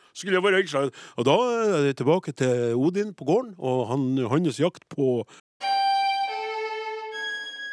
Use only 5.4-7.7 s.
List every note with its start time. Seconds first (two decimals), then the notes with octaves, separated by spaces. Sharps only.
5.61 G5
6.29 A4
7.13 G#6